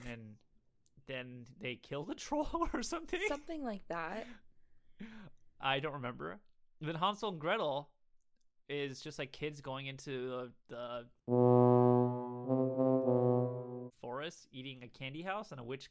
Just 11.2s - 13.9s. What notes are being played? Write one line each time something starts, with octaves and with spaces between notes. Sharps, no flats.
B2
C3
C3
B2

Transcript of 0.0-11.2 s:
then then they kill the troll or something. Something like that. I don't remember. Then Hansel and Gretel is just like kids going into the, the